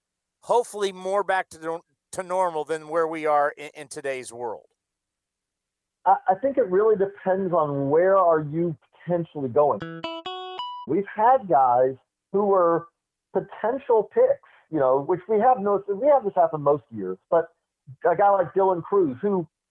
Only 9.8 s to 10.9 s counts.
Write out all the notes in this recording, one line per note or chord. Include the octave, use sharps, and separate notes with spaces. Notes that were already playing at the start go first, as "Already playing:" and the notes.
E3
E4
F#4
B5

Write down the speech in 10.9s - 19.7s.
We've had guys who were potential picks, you know, which we have no, we have this happen most years, but a guy like Dylan Crews, who,